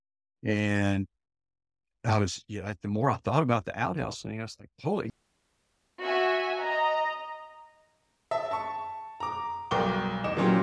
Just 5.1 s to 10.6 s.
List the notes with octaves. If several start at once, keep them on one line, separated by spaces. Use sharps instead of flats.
F#4 E5 G#5
D#5 A#5
E5 A5
A5 C#6
A#5 D6
B1 G3 A#4 G5 D6 G7
E2 D#5 D6 E7
A#2 E3 F#3 C#4 F4 G4